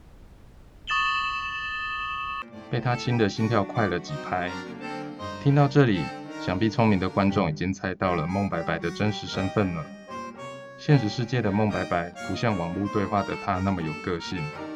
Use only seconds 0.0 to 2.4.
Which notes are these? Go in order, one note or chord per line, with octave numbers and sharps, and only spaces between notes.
C#6 D#6 A6 E7 F#7 G7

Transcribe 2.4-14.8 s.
被他亲的心跳快了几拍。听到这里，想必聪明的观众已经猜到了孟白白的真实身份了。现实世界的孟白白不像网络对话的他那么有个性，